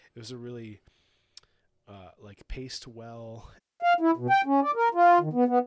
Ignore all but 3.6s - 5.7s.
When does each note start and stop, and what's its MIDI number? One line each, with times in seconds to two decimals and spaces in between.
3.83 3.93 77
4.01 4.11 64
4.17 4.27 47
4.30 4.41 79
4.46 4.60 61
4.63 4.71 74
4.76 4.88 70
4.95 5.18 65
5.21 5.29 51
5.33 5.44 59
5.48 5.59 59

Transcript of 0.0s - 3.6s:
it was a really uh, like paced well